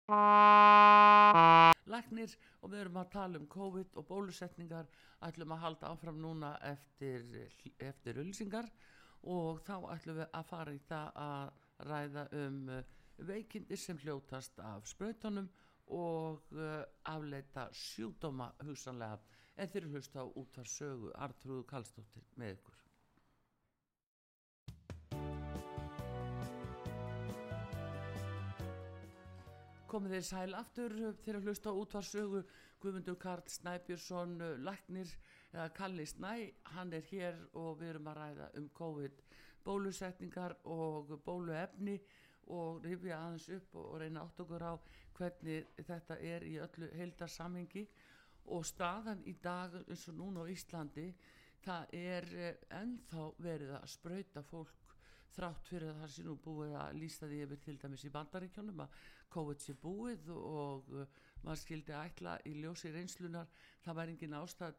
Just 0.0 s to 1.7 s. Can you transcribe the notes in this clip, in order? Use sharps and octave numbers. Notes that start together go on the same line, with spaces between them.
G#3
E3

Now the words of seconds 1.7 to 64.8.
Læknir og við erum að tala um COVID og bólusetningar. Ætlum að halda áfram núna eftir, eftir ölsingar og þá ætlum við að fara í það að ræða um uh, veikindi sem hljótast af sprautunum og uh, afleita sjúdóma hugsanlega. En þeir eru hlust á útvar sögu Artrúðu Kallstóttir með ykkur komið þeir sæl aftur þegar hlusta á útvarsögu. Guðmundur Karl Snæbjörnsson uh, Læknir eða Kalli Snæ hann er hér og við erum að ræða um COVID bólusetningar og bóluefni og rifja aðeins upp og, reyna átt okkur á hvernig þetta er í öllu heildarsamhengi. Og staðan í dag eins og núna á Íslandi það er eh, ennþá verið að sprauta fólk þrátt fyrir að það sé nú búið að lýsta því yfir til dæmis í bandaríkjónum að COVID sé búið og uh, maður skildi ætla í ljósi reynslunar það var engin ástæða